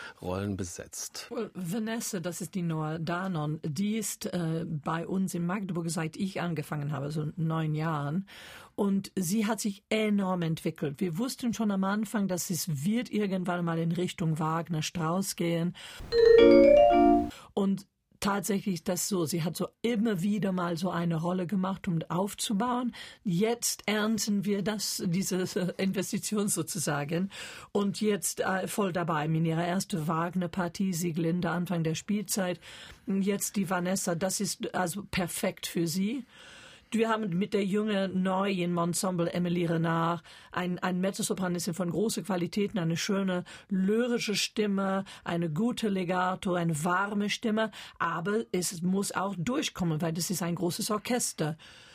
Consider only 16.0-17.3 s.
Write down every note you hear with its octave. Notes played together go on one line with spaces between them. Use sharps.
A#4
A4
A#4
A#3 D4 F4 C#5
C#5
D5
F5
A#3 D4 F4